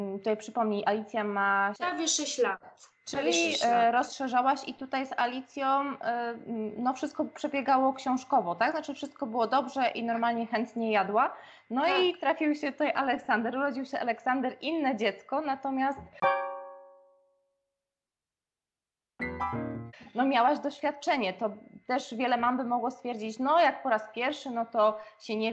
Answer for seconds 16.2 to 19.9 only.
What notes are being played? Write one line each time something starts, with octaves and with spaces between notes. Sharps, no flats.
C#5 G5 A#5 D6
E2 F#3 B3 B6 C7
G5 G#5 B5 D6 E6
A#2 A#3 C#4 D#4
A#2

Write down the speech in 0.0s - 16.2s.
tutaj przypomnij, Alicja ma... Prawie 6 lat. Czyli e, rozszerzałaś i tutaj z Alicją e, no wszystko przebiegało książkowo, tak? Znaczy wszystko było dobrze i normalnie chętnie jadła. No tak. i trafił się tutaj Aleksander, urodził się Aleksander, inne dziecko, natomiast